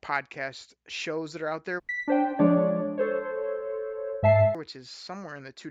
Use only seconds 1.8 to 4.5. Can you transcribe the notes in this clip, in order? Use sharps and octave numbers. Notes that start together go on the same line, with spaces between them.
B6
D4 C5 G5
F3 G#3 D4 C#5 D5
A4 C5 C#5
G#2 E5 A5 C7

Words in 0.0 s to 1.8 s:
podcast shows that are out there,